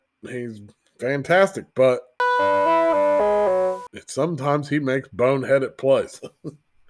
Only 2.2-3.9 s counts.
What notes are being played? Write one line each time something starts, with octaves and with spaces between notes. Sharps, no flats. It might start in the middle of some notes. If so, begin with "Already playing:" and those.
Already playing: B4
D4
E4
D4
G#3
F#3